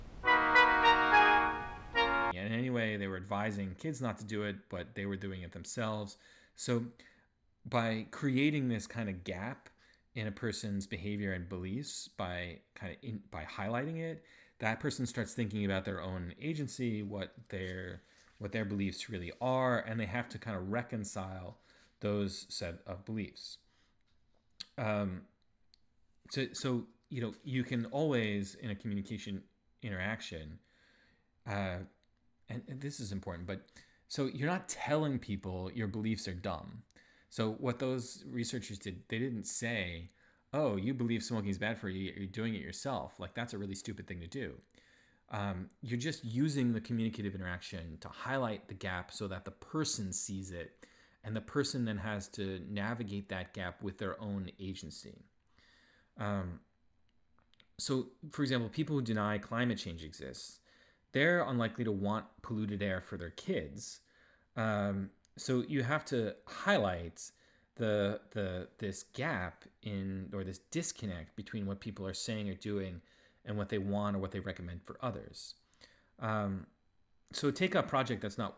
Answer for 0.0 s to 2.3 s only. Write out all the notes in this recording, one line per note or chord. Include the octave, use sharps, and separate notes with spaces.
A#3 D#4 F#4 B4 B5
B4 B5
A#4 A#5
G#4 G#5
A#3 C#4 F4 A#4 A#5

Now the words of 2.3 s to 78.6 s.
it and anyway. They were advising kids not to do it, but they were doing it themselves. So by creating this kind of gap in a person's behavior and beliefs by kind of in, by highlighting it that person starts thinking about their own agency what their what their beliefs really are and they have to kind of reconcile those set of beliefs. Um, so so you know you can always in a communication interaction uh, and, and this is important but so you're not telling people your beliefs are dumb so what those researchers did, they didn't say, "Oh, you believe smoking is bad for you. You're doing it yourself." Like that's a really stupid thing to do. Um, you're just using the communicative interaction to highlight the gap so that the person sees it, and the person then has to navigate that gap with their own agency. Um, so, for example, people who deny climate change exists, they're unlikely to want polluted air for their kids. Um, so you have to highlight the the this gap in or this disconnect between what people are saying or doing and what they want or what they recommend for others. Um, so take a project that's not